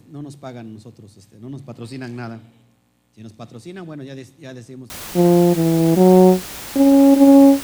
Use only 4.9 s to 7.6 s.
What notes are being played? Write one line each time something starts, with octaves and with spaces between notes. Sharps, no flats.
F3
E3
F#3
C#4
C#4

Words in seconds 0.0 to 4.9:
no nos pagan nosotros, este, no nos patrocinan nada. Si nos patrocinan, bueno, ya, ya decimos